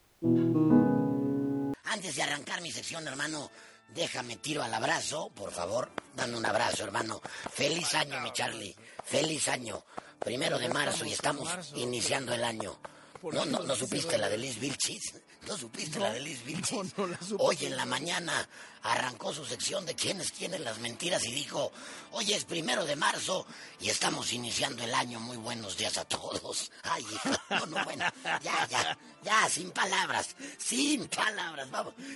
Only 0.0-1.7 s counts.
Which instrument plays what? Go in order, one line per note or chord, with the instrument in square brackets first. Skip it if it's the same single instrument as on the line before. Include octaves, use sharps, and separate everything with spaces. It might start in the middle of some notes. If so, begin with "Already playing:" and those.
[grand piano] B2 [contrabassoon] E3
[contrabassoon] D#3
[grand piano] G#3 B3
[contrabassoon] C#3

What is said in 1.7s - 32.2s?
Antes de arrancar mi sección, hermano, déjame tiro al abrazo, por favor. Dame un abrazo, hermano. Feliz año, mi Charlie. Feliz año. Primero de marzo y estamos iniciando el año. No, no, no supiste la de Liz Vilchis. No supiste la de Liz Vilchis. Hoy en la mañana arrancó su sección de quiénes tienen las mentiras y dijo, hoy es primero de marzo y estamos iniciando el año. Muy buenos días a todos. Ay, no, no, bueno, ya, ya, ya, sin palabras, sin palabras, vamos.